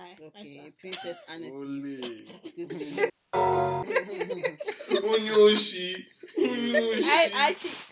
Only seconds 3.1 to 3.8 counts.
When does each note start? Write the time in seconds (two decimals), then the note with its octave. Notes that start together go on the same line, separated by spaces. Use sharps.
3.34 F#2 C#3 F#3 A3 B4
3.53 F4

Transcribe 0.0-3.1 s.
I used to Okay, ask. Princess ah. Anna. Only.